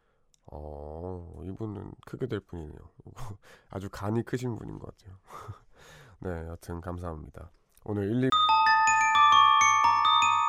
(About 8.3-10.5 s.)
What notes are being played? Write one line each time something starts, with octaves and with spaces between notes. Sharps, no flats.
D#6
A5
A6
D#7
D7
D6
C#6
C#7
A#5
D#6
D#7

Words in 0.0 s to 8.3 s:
어, 이분은 크게 될 분이네요. 아주 간이 크신 분인 것 같아요. 네, 여튼 감사합니다. 오늘 1,